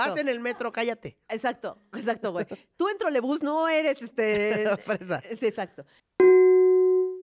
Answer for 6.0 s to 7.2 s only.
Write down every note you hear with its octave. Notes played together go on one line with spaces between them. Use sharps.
F#4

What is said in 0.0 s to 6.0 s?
Vas en el metro, cállate. Exacto, exacto, güey. Tú en trolebús no eres este. Fresa. Sí, exacto.